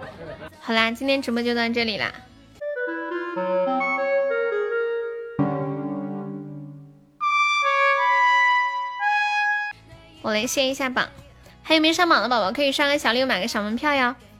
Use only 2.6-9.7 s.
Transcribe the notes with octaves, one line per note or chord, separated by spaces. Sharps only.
D5
B4
E4
F4
F#3
C4
C#6
C#5
A#4
G#4
A#4
D3 G3 C#4
D6
C#5
B5
G#5